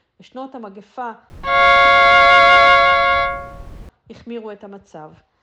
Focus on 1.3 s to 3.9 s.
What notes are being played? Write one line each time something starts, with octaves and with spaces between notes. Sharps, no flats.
C#5 F5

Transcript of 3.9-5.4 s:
החמירו את המצב.